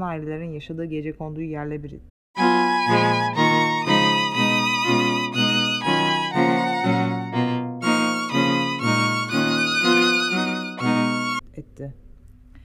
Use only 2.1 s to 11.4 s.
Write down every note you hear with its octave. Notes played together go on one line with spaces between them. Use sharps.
F#3 B3 F4 G#5 B5
A#2 F3 G#3
D#3 A#3 F4 A#5 C#6
C#3 F3 G#3 D#4 B5 D#6
B2 G#3 D#4 B5 D#6
B2 G#3 C#4 F4
B2 G#3 D#4 D#6 F#6
D#3 F#3 C#4 F4 G#5 B5
C#3 F3 A#3 C#4 F4 F#5 A#5
A#2 F#3 C#4
B2 A#3 F4
F3 A#3 D#4 C#6 F6
C#3 F3 A#3 C#4 B5 D#6
A#2 G#3 D#4 C#6 F6
D#3 A#3 C#4 F4 D#6 F#6
F3 B3 F4
F#3 B3 D#4
B2 G#3 B3 D#4 C#6 F6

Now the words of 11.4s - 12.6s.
etti.